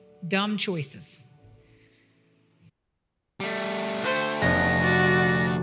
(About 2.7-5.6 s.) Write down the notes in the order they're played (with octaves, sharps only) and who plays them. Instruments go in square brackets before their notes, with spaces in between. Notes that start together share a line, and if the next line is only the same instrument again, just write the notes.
[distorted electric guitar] G3 A3
[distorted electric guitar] D2 A3 [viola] C5
[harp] F1 [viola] B3 C#4 [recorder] A#6
[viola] F#4 D5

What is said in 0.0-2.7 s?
dumb choices.